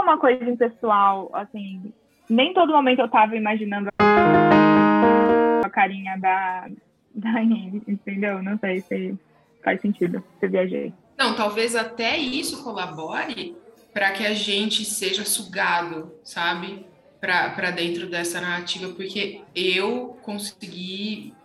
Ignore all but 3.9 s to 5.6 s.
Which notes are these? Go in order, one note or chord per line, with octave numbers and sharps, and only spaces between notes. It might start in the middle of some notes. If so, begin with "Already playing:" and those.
G#3 G#4
F4
D#3
F4
G#3 D#4
G#3
A#3
A#3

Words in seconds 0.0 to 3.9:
uma coisa impessoal, assim, nem todo momento eu tava imaginando